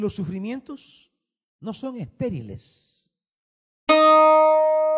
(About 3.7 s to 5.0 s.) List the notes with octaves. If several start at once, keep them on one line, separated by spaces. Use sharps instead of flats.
D#4 D#5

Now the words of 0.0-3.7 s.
los sufrimientos no son estériles,